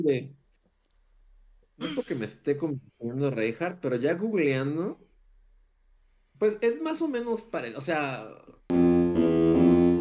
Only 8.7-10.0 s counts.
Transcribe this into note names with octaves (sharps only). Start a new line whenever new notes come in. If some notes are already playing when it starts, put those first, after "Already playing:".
Already playing: F2
E2
F2